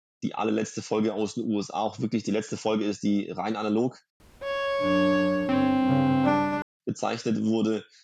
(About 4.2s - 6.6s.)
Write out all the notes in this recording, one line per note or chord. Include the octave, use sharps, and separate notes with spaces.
C#5
F#2 D4
G1 C4
G2 C#3
G3 D4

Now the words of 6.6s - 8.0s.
bezeichnet wurde.